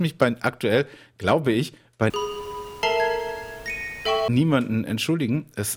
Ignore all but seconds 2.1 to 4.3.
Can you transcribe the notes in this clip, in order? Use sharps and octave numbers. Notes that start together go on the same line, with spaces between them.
G#4 B5
A4 A#4 E5 A5 A#5 C7
G#6
A#6 C#7 D#7
A4 E5 G5 C#6 E7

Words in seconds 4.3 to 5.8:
niemanden entschuldigen. Es,